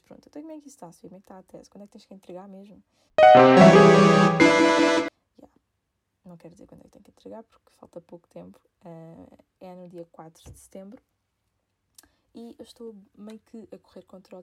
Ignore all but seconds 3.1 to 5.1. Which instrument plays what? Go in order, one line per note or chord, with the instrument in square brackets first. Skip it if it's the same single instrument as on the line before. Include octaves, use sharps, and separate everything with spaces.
[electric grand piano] D#5 F#5
C3 C4 G4
[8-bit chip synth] E3 G3 C#5 [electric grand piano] F#3 E5
[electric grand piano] G4 G#4
[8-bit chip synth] D4 E4 B4 [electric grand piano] C7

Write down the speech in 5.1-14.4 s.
Yeah. Não quero dizer quando é que tenho que entregar, porque falta pouco tempo. Uh, é no dia 4 de setembro e eu estou meio que a correr contra o